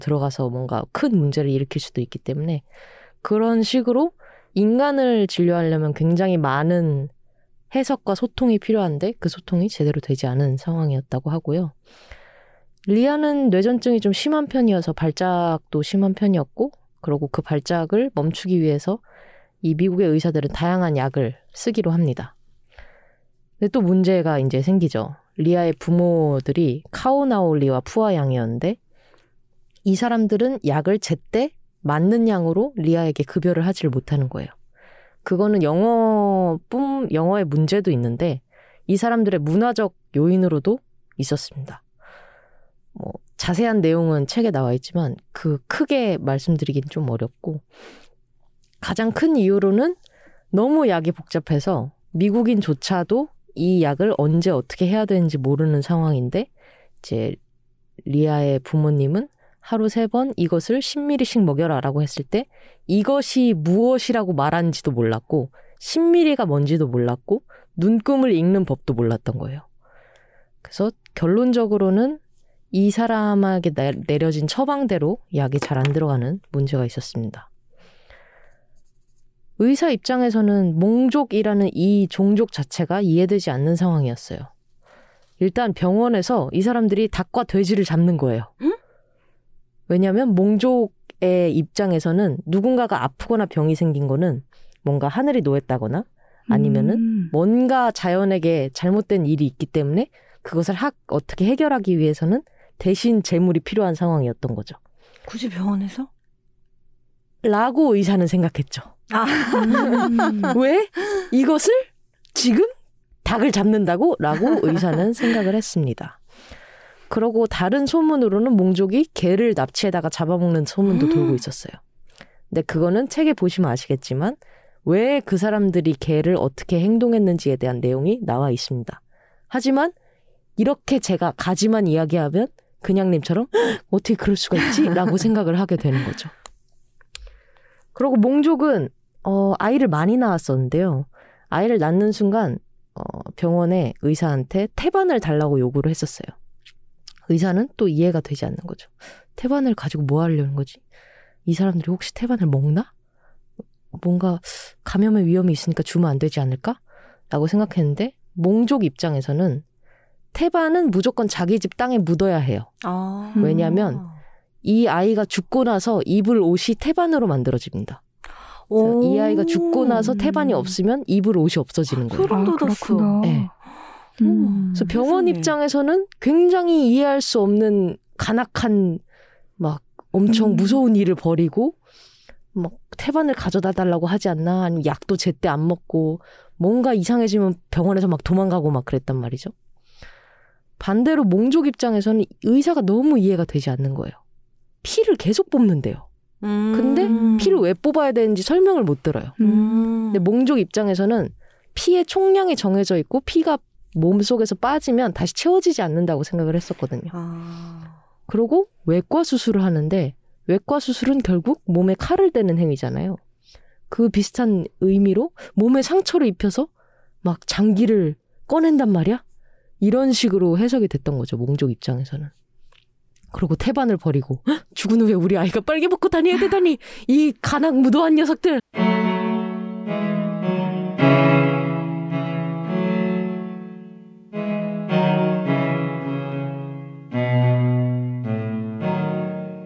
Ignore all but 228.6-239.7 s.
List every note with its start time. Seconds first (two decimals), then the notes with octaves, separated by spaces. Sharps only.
228.75 F#3 A3
229.87 E3 G#3
230.42 D#3 F#3
230.98 C#3 E3
232.11 C#3 E3
232.66 F#3 A3
234.33 E3 G#3
234.89 D#3 F#3
235.46 C#3 E3
236.01 C#3
237.12 B2
238.25 A2
238.81 D#3 F#3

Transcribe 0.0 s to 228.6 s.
들어가서 뭔가 큰 문제를 일으킬 수도 있기 때문에 그런 식으로 인간을 진료하려면 굉장히 많은 해석과 소통이 필요한데 그 소통이 제대로 되지 않은 상황이었다고 하고요. 리아는 뇌전증이 좀 심한 편이어서 발작도 심한 편이었고, 그리고 그 발작을 멈추기 위해서 이 미국의 의사들은 다양한 약을 쓰기로 합니다. 근데 또 문제가 이제 생기죠. 리아의 부모들이 카오나올리와 푸아 양이었는데, 이 사람들은 약을 제때 맞는 양으로 리아에게 급여를 하지를 못하는 거예요. 그거는 영어뿐 영어의 문제도 있는데 이 사람들의 문화적 요인으로도 있었습니다. 뭐 자세한 내용은 책에 나와 있지만 그 크게 말씀드리긴 좀 어렵고 가장 큰 이유로는 너무 약이 복잡해서 미국인조차도 이 약을 언제 어떻게 해야 되는지 모르는 상황인데 이제 리아의 부모님은 하루 세번 이것을 10ml씩 먹여라라고 했을 때 이것이 무엇이라고 말하는지도 몰랐고 10ml가 뭔지도 몰랐고 눈금을 읽는 법도 몰랐던 거예요. 그래서 결론적으로는 이 사람에게 내려진 처방대로 약이 잘안 들어가는 문제가 있었습니다. 의사 입장에서는 몽족이라는 이 종족 자체가 이해되지 않는 상황이었어요. 일단 병원에서 이 사람들이 닭과 돼지를 잡는 거예요. 응? 왜냐하면 몽족의 입장에서는 누군가가 아프거나 병이 생긴 거는 뭔가 하늘이 노했다거나 아니면은 음. 뭔가 자연에게 잘못된 일이 있기 때문에 그것을 학, 어떻게 해결하기 위해서는 대신 재물이 필요한 상황이었던 거죠. 굳이 병원에서? 라고 의사는 생각했죠. 아, 음. 왜? 이것을 지금 닭을 잡는다고? 라고 의사는 생각을 했습니다. 그러고 다른 소문으로는 몽족이 개를 납치에다가 잡아먹는 소문도 돌고 있었어요. 근데 그거는 책에 보시면 아시겠지만 왜그 사람들이 개를 어떻게 행동했는지에 대한 내용이 나와 있습니다. 하지만 이렇게 제가 가지만 이야기하면 그냥님처럼 "헉, 어떻게 그럴 수가 있지? 라고 생각을 하게 되는 거죠. 그리고 몽족은 어, 아이를 많이 낳았었는데요. 아이를 낳는 순간 어, 병원에 의사한테 태반을 달라고 요구를 했었어요. 의사는 또 이해가 되지 않는 거죠. 태반을 가지고 뭐 하려는 거지? 이 사람들이 혹시 태반을 먹나? 뭔가 감염의 위험이 있으니까 주면 안 되지 않을까? 라고 생각했는데 몽족 입장에서는 태반은 무조건 자기 집 땅에 묻어야 해요. 아. 왜냐면 이 아이가 죽고 나서 입을 옷이 태반으로 만들어집니다. 오. 이 아이가 죽고 나서 태반이 없으면 입을 옷이 없어지는 거예요. 소름 돋았어. 그렇구나. 네. 음. 그래서 병원 세상에. 입장에서는 굉장히 이해할 수 없는 간악한 막 엄청 음. 무서운 일을 벌이고 막 태반을 가져다 달라고 하지 않나 아니면 약도 제때 안 먹고 뭔가 이상해지면 병원에서 막 도망가고 막 그랬단 말이죠. 반대로 몽족 입장에서는 의사가 너무 이해가 되지 않는 거예요. 피를 계속 뽑는데요. 음. 근데 피를 왜 뽑아야 되는지 설명을 못 들어요. 음. 근데 몽족 입장에서는 피의 총량이 정해져 있고 피가 몸 속에서 빠지면 다시 채워지지 않는다고 생각을 했었거든요. 아. 그리고 외과 수술을 하는데 외과 수술은 결국 몸에 칼을 대는 행위잖아요. 그 비슷한 의미로 몸에 상처를 입혀서 막 장기를 꺼낸단 말이야? 이런 식으로 해석이 됐던 거죠. 몽족 입장에서는. 그리고 태반을 버리고 "헉, 죽은 후에 우리 아이가 빨개 벗고 다녀야 되다니 이 간악 무도한 녀석들